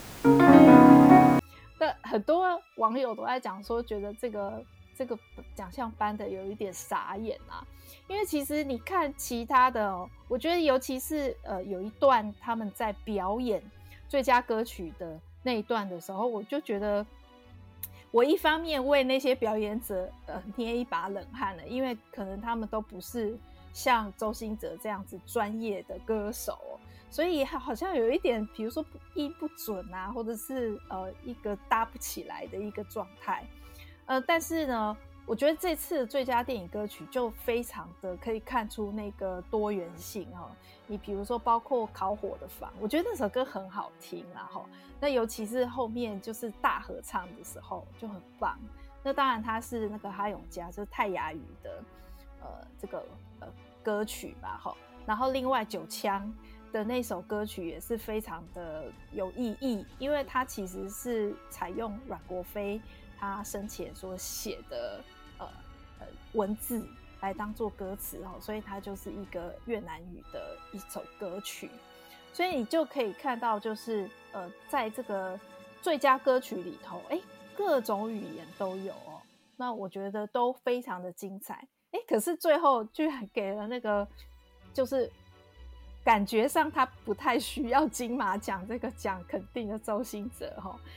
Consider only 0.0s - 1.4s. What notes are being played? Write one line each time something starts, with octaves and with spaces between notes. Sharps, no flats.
C#3 A#4
F4
F2 C#4
D#4
C#3 B3
C#3
C#3 F#4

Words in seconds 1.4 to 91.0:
那很多网友都在讲说，觉得这个这个奖项颁的有一点傻眼啊，因为其实你看其他的哦，我觉得尤其是呃有一段他们在表演最佳歌曲的那一段的时候，我就觉得我一方面为那些表演者呃捏一把冷汗了，因为可能他们都不是。像周星哲这样子专业的歌手，所以好像有一点，比如说音不准啊，或者是呃一个搭不起来的一个状态。呃，但是呢，我觉得这次最佳电影歌曲就非常的可以看出那个多元性哈。你比如说，包括烤火的房，我觉得那首歌很好听，然后那尤其是后面就是大合唱的时候就很棒。那当然他是那个哈永嘉，就是泰雅语的。呃，这个呃歌曲吧，哈，然后另外九枪的那首歌曲也是非常的有意义，因为它其实是采用阮国飞他生前所写的呃呃文字来当做歌词哦，所以它就是一个越南语的一首歌曲，所以你就可以看到，就是呃，在这个最佳歌曲里头，哎，各种语言都有哦，那我觉得都非常的精彩。哎，可是最后居然给了那个，就是感觉上他不太需要金马奖这个奖肯定的周星哲哈。